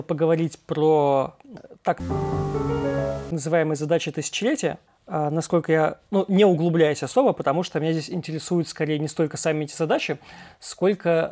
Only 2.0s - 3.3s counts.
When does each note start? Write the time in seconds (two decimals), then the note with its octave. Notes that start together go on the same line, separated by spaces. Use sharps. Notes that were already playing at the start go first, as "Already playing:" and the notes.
Already playing: F2
2.10 G1 G4
2.32 G1
2.54 C#2 A4
2.69 A#4
2.77 C#2
2.84 C#5
2.98 C#3 E5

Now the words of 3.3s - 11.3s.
называемые задачи тысячелетия, а, насколько я, ну, не углубляясь особо, потому что меня здесь интересуют скорее не столько сами эти задачи, сколько